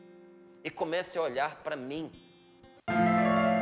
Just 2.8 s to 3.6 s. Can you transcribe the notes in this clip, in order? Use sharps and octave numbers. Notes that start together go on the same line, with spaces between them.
A2 F3 F5
E5
D5
C#5
F5
E5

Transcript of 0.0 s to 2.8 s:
e comece a olhar para mim.